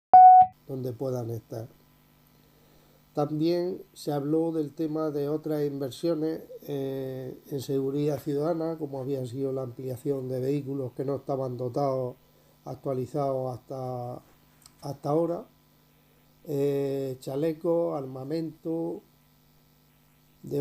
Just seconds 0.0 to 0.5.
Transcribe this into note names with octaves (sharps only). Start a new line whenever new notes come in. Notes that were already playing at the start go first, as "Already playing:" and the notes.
F#5